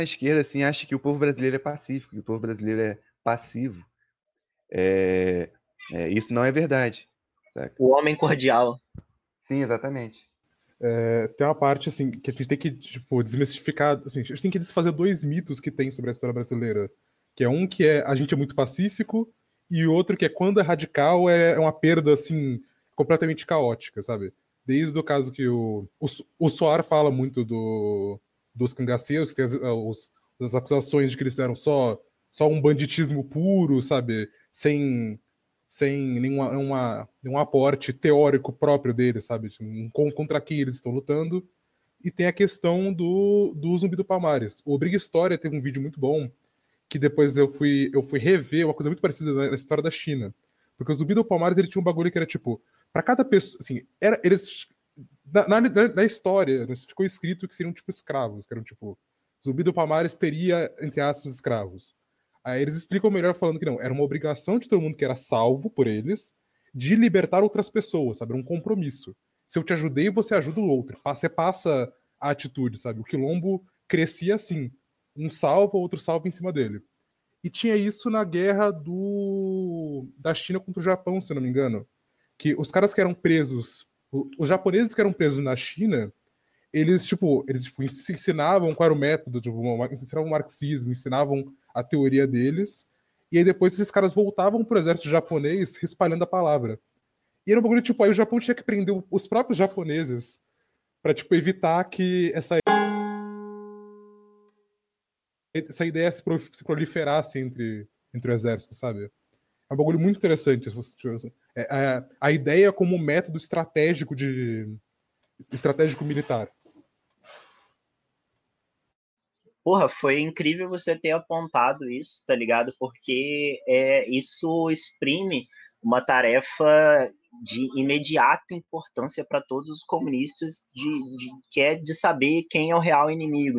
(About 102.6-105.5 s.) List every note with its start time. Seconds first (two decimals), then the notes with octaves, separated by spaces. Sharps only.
102.67 G#3 G#4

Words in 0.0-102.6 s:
esquerda, assim, acha que o povo brasileiro é pacífico, que o povo brasileiro é passivo. É, é, isso não é verdade. Saca? O homem cordial. Sim, exatamente. É, tem uma parte assim que a gente tem que tipo, desmistificar. Assim, a gente tem que desfazer dois mitos que tem sobre a história brasileira. Que é um que é a gente é muito pacífico, e outro que é quando é radical é, é uma perda assim completamente caótica, sabe? Desde o caso que o, o, o Soar fala muito do, dos cangaceiros, que tem as, os, as acusações de que eles eram só, só um banditismo puro, sabe? Sem sem nenhuma, uma, nenhum aporte teórico próprio deles, sabe? Tipo, contra quem eles estão lutando. E tem a questão do, do Zumbi do Palmares. O Briga História teve um vídeo muito bom, que depois eu fui, eu fui rever uma coisa muito parecida na história da China. Porque o Zumbi do Palmares ele tinha um bagulho que era tipo, para cada pessoa, assim, era, eles. Na, na, na história, né, ficou escrito que seriam tipo escravos, que eram tipo. Zumbi do Palmares teria, entre aspas, escravos. Aí eles explicam melhor falando que não, era uma obrigação de todo mundo que era salvo por eles de libertar outras pessoas, sabe? Era um compromisso. Se eu te ajudei, você ajuda o outro. Você passa a atitude, sabe? O quilombo crescia assim. Um salva, outro salva em cima dele. E tinha isso na guerra do da China contra o Japão, se não me engano. Que os caras que eram presos, os japoneses que eram presos na China, eles, tipo, eles tipo, ensinavam qual era o método, tipo, ensinavam o marxismo, ensinavam a teoria deles, e aí depois esses caras voltavam pro exército japonês espalhando a palavra. E era um bagulho, tipo, aí o Japão tinha que prender os próprios japoneses para tipo, evitar que essa,